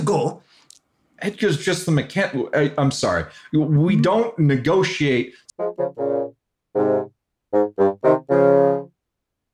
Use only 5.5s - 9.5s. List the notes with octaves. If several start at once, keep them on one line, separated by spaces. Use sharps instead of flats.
F3 G#3
C#3 F3
A#2 C#3
G#2 C3
G#2
G2
C3 D#3
C#3 F3